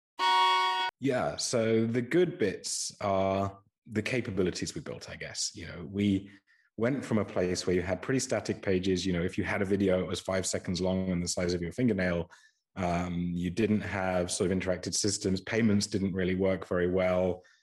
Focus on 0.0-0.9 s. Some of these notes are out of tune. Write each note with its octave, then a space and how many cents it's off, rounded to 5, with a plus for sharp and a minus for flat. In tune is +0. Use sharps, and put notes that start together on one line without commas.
F#4 +0 A#5 +20